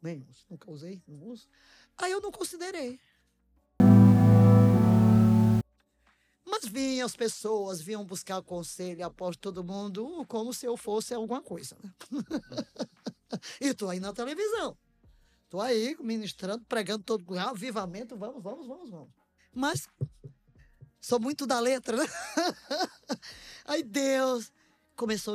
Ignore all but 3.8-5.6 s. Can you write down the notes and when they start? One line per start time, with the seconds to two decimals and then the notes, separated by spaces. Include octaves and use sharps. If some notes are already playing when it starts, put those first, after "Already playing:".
Already playing: A2 E3 G3 B3
4.13 A2 E3 G3 B3
4.75 A2 F#3 A3